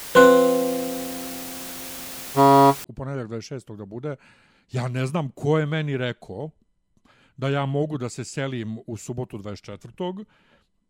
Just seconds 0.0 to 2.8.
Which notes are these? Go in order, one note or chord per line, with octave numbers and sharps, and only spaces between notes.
F3 C4 B4 C6 F#6
C#3